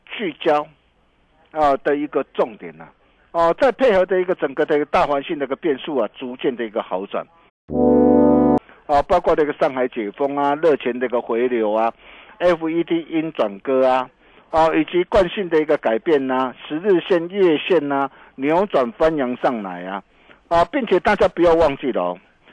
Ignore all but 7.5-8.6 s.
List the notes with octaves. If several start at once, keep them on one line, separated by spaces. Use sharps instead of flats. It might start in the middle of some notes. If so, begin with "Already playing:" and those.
D2 D3 B3 D4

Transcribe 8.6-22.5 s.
啊，包括这个上海解封啊，热钱的一个回流啊，FED 阴转歌啊，啊，以及惯性的一个改变呐，十日线、月线呐，扭转翻扬上来啊，啊，并且大家不要忘记了哦，